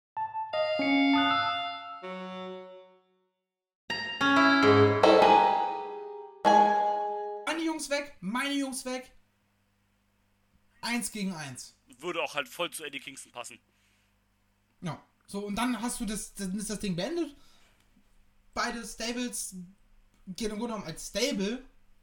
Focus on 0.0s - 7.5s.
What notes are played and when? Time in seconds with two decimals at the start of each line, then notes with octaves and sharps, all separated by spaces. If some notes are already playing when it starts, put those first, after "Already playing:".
0.17 A5
0.54 D#5 F5
0.79 C#4 C#7
1.13 A5 D#6 F#6
1.31 E6
2.03 F#3
3.90 A#5
4.21 C#4
4.36 E4
4.63 G#2
5.03 G3 D#4 E4 A4 C5
5.22 G4 G#4 B4 A#5
6.45 G#3 G#4 G#5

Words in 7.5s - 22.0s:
Deine Jungs weg, meine Jungs weg, eins gegen eins. Würde auch halt voll zu Eddie Kingston passen. Ja. So, und dann hast du das, dann ist das Ding beendet. Beide Stables gehen im Grunde genommen als Stable